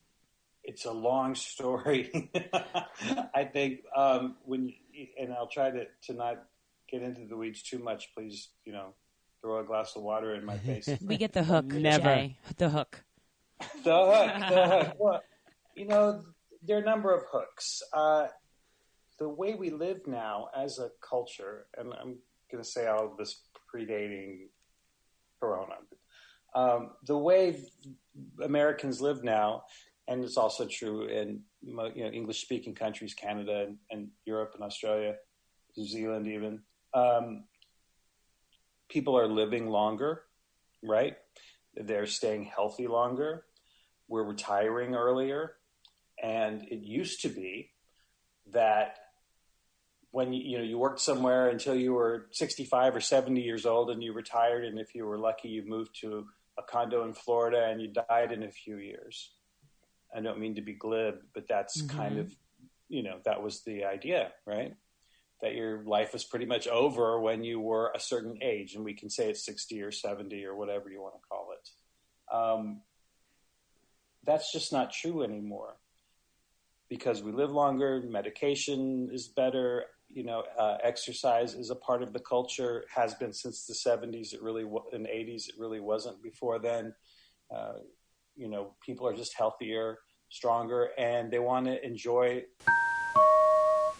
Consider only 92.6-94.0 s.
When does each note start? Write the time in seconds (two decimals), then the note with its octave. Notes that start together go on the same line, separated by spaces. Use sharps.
92.67 A#5 G6
93.16 D#5 C#6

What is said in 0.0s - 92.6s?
It's a long story. I think um, when, and I'll try to to not get into the weeds too much. Please, you know, throw a glass of water in my face. we get the hook, Never. Jay. The hook. the hook. The hook. Well, you know, there are a number of hooks. Uh, the way we live now as a culture, and I'm going to say all of this predating Corona, um, the way Americans live now, and it's also true in you know, English speaking countries, Canada and, and, Europe and Australia, New Zealand, even. Um, people are living longer, right? They're staying healthy longer. We're retiring earlier. And it used to be that when you, you know you worked somewhere until you were 65 or 70 years old and you retired and if you were lucky you moved to a condo in Florida and you died in a few years. I don't mean to be glib, but that's mm-hmm. kind of you know that was the idea, right? That your life was pretty much over when you were a certain age, and we can say it's 60 or 70 or whatever you want to call it. Um, that's just not true anymore. because we live longer, medication is better. You know, uh, exercise is a part of the culture. Has been since the '70s. It really in the '80s. It really wasn't before then. Uh, you know, people are just healthier, stronger, and they want to enjoy